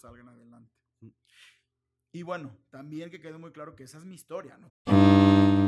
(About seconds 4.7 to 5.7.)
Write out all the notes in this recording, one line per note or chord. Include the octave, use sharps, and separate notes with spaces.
G2 D#4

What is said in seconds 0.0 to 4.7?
salgan adelante. Mm. Y bueno, también que quede muy claro que esa es mi historia, no